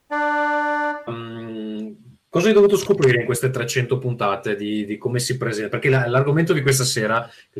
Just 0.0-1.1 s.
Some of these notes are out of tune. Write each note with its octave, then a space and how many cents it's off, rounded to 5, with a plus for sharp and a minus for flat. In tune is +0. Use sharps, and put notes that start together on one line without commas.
D4 +20 D5 +0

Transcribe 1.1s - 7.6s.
um Cosa hai dovuto scoprire in queste 300 puntate di, di come si presenta? Perché la, l'argomento di questa sera, che